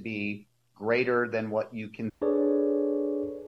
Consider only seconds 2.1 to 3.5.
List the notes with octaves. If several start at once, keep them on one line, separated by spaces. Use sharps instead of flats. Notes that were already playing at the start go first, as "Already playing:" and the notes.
D4 G#4 A4 B4 C#5 D5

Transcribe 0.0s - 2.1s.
be greater than what you can